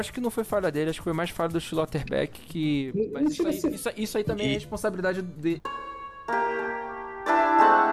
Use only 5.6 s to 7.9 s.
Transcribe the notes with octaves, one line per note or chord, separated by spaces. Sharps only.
C#5
A#3 G4
A5
D4 E4 B4 D5
G#3 A3 C4 F#5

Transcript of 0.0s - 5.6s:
acho que não foi falha dele, acho que foi mais falha do Schlotterbeck que. Mas isso, aí, isso, isso aí também é e... é responsabilidade de.